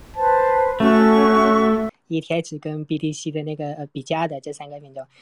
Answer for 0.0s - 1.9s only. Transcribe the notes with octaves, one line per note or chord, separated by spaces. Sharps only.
B4 C5 A5
A3 C#4 F#4 E5 C#6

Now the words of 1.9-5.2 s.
ETH 跟 BTC 的那个呃比价的这三个品种。